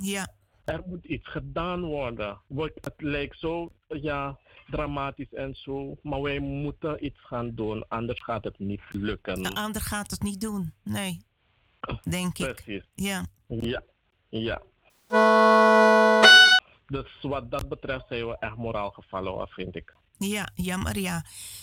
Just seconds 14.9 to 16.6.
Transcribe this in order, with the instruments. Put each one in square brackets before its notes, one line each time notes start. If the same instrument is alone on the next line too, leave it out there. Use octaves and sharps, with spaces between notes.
[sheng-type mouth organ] A3 B4
[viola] F#5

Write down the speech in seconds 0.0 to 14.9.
ja, Er moet iets gedaan worden. Het lijkt zo ja, dramatisch en zo, maar wij moeten iets gaan doen, anders gaat het niet lukken. de ander gaat het niet doen. Nee, denk ik. Precies. Ja, Ja, ja.